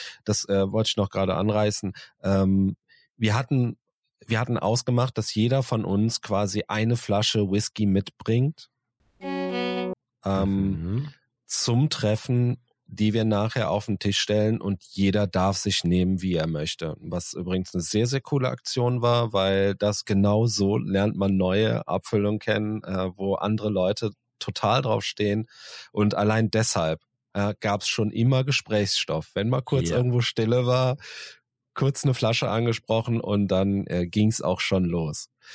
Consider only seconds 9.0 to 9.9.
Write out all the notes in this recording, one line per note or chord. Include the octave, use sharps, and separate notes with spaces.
F#3 C#4
B3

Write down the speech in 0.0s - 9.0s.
das äh, wollte ich noch gerade anreißen, ähm, wir hatten wir hatten ausgemacht, dass jeder von uns quasi eine Flasche Whisky mitbringt